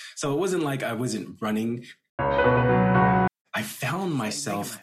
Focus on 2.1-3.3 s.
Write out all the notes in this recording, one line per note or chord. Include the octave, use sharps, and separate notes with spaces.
C#2 C#5
B4
B2
B4
F#3
C#2 F#4